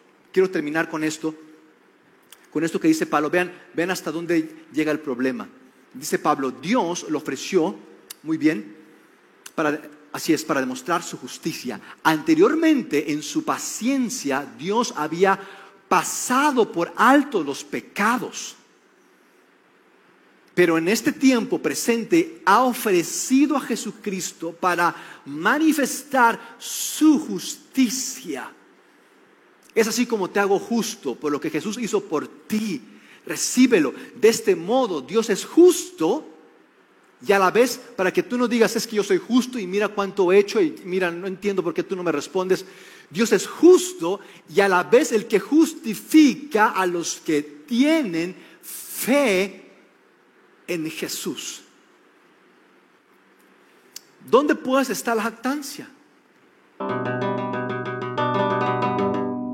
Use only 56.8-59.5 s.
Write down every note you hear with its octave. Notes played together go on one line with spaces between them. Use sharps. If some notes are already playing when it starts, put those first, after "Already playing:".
Already playing: G3 C4 D4 E4
B2
B2
G3
G3
B2
B2
B2
B2
B2 D4
G3 D4
B2
B3
B2
G2 B3
G2
G2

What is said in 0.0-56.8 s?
Quiero terminar con esto, con esto que dice Pablo. Vean, vean hasta dónde llega el problema. Dice Pablo, Dios lo ofreció, muy bien, para, así es, para demostrar su justicia. Anteriormente, en su paciencia, Dios había pasado por alto los pecados. Pero en este tiempo presente ha ofrecido a Jesucristo para manifestar su justicia. Es así como te hago justo por lo que Jesús hizo por ti. recíbelo. De este modo, Dios es justo y a la vez, para que tú no digas, es que yo soy justo y mira cuánto he hecho y mira, no entiendo por qué tú no me respondes. Dios es justo y a la vez el que justifica a los que tienen fe en Jesús. ¿Dónde pues está la jactancia?